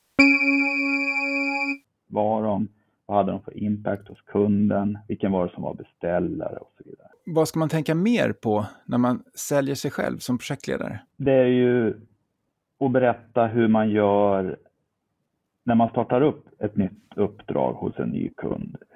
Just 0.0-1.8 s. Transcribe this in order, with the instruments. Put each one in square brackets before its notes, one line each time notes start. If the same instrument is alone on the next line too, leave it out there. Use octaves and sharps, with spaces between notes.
[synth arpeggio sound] C#4 D7 D#7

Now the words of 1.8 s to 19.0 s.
var de? Vad hade de för impact hos kunden? Vilken var det som var beställare och så vidare. Vad ska man tänka mer på när man säljer sig själv som projektledare? Det är ju att berätta hur man gör när man startar upp ett nytt uppdrag hos en ny kund,